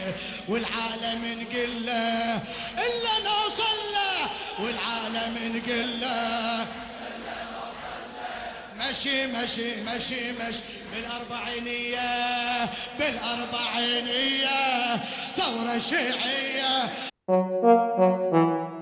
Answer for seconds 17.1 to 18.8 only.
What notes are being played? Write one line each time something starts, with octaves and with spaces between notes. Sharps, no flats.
F#3
A#3
F#3
E3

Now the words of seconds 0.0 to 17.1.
والعالم نقول له إلا نوصل له والعالم نقول له مشي مشي مشي مشي. بالأربعينية بالأربعينية. ثورة شيعية.